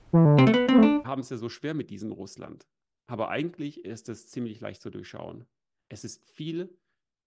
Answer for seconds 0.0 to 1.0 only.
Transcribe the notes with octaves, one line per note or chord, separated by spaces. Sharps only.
E3
D3
C3 C4
A3
B3
B3 C4
A3
D4